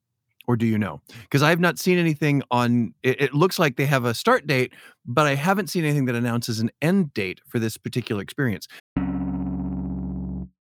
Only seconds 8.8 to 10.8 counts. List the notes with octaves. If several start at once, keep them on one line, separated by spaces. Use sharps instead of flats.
C#2 F#3 C4 C#4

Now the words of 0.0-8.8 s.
Or do you know? Because I have not seen anything on. It, it, looks like they have a start date, but I haven't seen anything that announces an end date for this particular experience.